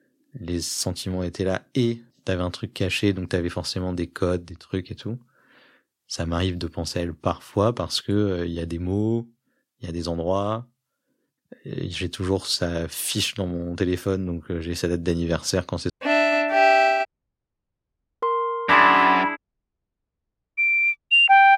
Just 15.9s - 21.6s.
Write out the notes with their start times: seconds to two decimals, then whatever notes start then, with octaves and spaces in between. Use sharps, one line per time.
16.03 D4 E5
16.52 G4 E5
18.22 A#4 C6
18.69 F#2 D4 E4 G#4 B5 C6 D6 A#6
20.58 D7
21.11 F7
21.29 G5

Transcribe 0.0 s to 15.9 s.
les sentiments étaient là et t'avais un truc caché, donc t'avais forcément des codes, des trucs et tout. Ça m'arrive de penser à elle parfois parce que il euh, y a des mots, il y a des endroits. J'ai toujours sa fiche dans mon téléphone, donc euh, j'ai sa date d'anniversaire quand c'est